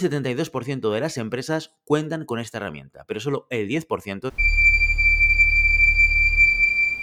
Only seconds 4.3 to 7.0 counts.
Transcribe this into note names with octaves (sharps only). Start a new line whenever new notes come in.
D1 D7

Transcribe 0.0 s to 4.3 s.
72% de las empresas cuentan con esta herramienta, pero solo el 10%